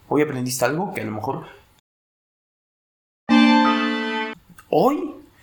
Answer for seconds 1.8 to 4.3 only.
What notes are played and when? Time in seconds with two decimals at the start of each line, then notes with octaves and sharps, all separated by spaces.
3.29 A#3 D4 C5 D5 A5
3.65 A3 A5 B5 D#6 F6